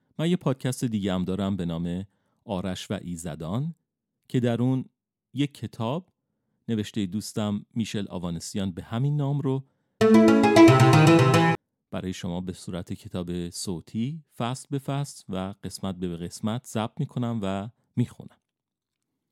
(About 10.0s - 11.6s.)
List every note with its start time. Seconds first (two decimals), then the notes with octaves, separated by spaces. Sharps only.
10.01 A3
10.14 E4
10.28 C#4
10.43 G#4
10.56 E4
10.68 C3
10.80 C3
10.93 D#3
11.07 E3
11.19 C3
11.34 E3